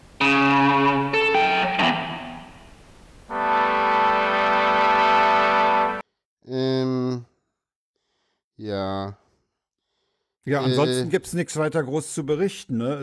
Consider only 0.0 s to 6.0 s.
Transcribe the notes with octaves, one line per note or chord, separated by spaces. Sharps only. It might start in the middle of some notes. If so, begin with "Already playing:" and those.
C#3
A4
F#3 G5
E2 G2
G3 A3 B3 A4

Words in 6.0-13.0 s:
Ähm, ja. Ja, ansonsten äh, gibt es nichts weiter groß zu berichten. Ne?